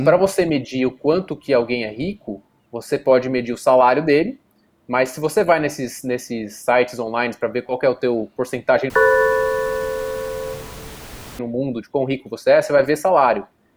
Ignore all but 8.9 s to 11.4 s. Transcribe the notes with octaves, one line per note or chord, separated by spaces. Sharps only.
A4 C5 B5 C#6 F#6 A6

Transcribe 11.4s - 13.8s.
no mundo de quão rico você é, você vai ver salário.